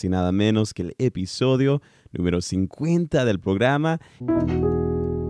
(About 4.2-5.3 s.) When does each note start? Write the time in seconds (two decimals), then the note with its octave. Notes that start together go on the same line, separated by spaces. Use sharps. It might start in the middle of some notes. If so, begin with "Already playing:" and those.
Already playing: B2
4.28 E4
4.35 E1 D#4
4.49 F#4
4.63 G#4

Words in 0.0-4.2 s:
y nada menos que el episodio número 50 del programa.